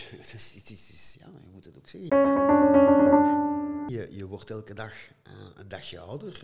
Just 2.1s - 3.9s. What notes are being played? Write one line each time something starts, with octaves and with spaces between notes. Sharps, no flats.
C#4
C#4
C#4
D4
C#4
C#4
D4
D4
C#4
D4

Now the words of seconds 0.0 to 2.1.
het is, het is, ja, je moet het ook zeggen.